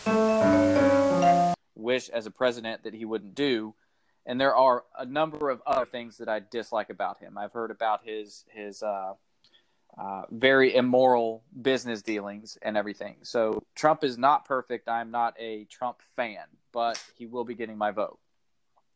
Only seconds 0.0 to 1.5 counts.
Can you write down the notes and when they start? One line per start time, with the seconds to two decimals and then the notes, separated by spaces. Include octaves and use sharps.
0.06 A3 E5
0.29 E5
0.41 G2
0.53 C#5
0.76 C#4 D5
1.10 F3
1.22 F5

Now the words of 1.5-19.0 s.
wish as a president that he wouldn't do. And there are a number of other things that I dislike about him. I've heard about his his uh, uh, very immoral business dealings and everything. So Trump is not perfect. I'm not a Trump fan, but he will be getting my vote.